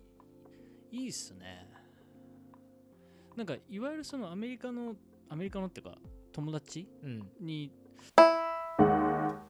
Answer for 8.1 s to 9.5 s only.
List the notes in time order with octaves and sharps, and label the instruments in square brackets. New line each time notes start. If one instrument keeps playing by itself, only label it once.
[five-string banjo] E4
[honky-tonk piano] D#2 G#3 F#5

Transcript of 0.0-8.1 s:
いいいっすね。なんかいわゆるそのアメリカのアメリカのっていうか友達？うん。に